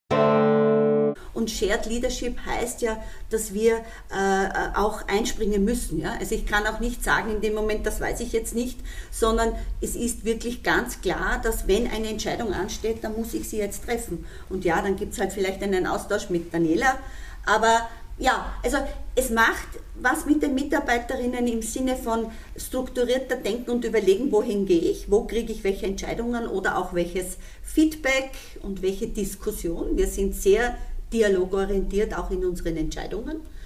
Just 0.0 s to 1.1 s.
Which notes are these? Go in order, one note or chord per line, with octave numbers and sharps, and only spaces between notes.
D3 A3 C4